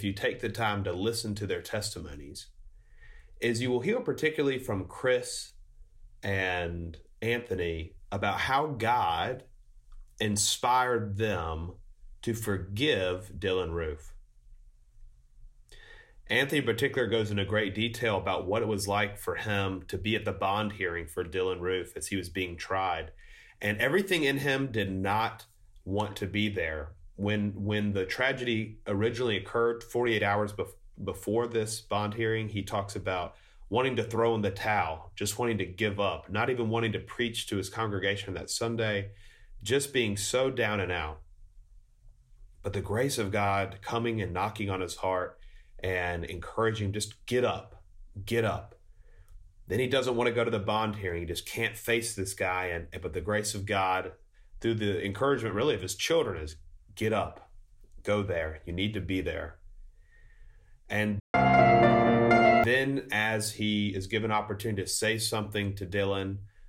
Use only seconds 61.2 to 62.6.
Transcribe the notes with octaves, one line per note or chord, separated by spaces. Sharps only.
C2 F5
F5
A#2 E5
A#2 D5
A#2
A3 F5
E5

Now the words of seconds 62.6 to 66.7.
then as he is given opportunity to say something to Dylann,